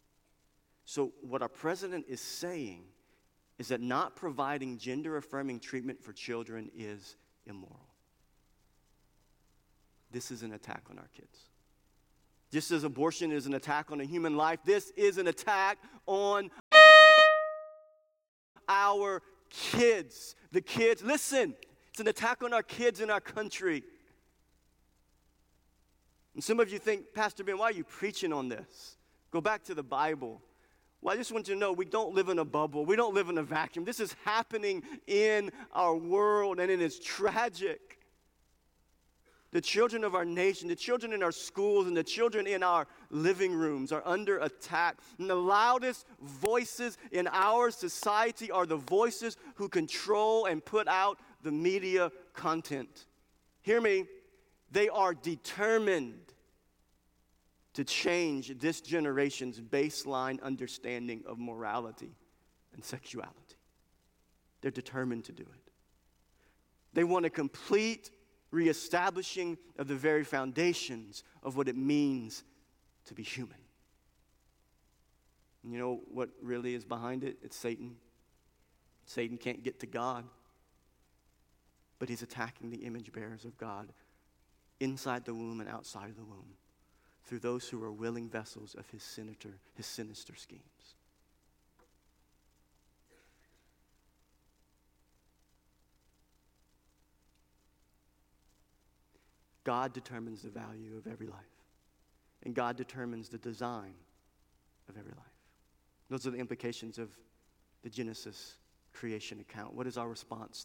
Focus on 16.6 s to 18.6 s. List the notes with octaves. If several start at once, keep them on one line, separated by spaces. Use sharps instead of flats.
D#5